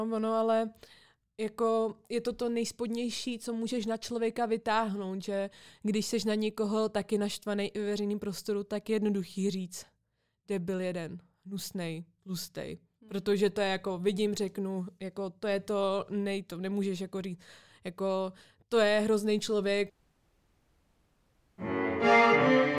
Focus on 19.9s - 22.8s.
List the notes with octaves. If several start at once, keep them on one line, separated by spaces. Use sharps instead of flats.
F#2 A2
A#3 G#4 D5 F5
D3 C4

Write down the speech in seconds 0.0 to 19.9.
ono ale jako je to to nejspodnější, co můžeš na člověka vytáhnout, že když seš na někoho taky naštvaný i ve veřejném prostoru, tak je jednoduchý říct, debil jeden, hnusnej, tlustej, Protože to je jako, vidím, řeknu, jako to je to, nej, to nemůžeš jako říct, jako to je hrozný člověk,